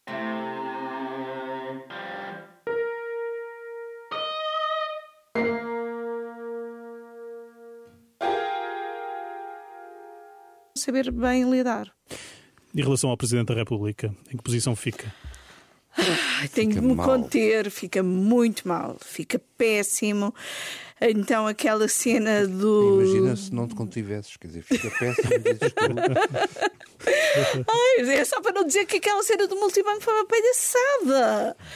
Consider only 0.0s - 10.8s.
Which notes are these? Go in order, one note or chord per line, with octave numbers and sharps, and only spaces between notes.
C3 A3 E4
F3 G3
A#4
D#5
A#3 C7
F4 G4 G#4 A#4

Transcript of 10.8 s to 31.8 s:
saber bem lidar. Em relação ao Presidente da República, em que posição fica? Ah, tenho que me mal. conter, fica muito mal, fica péssimo. Então aquela cena do. Imagina se não te contivesses, quer dizer, fica péssimo, dizes Ai, é só para não dizer que aquela cena do multibanco foi uma palhaçada.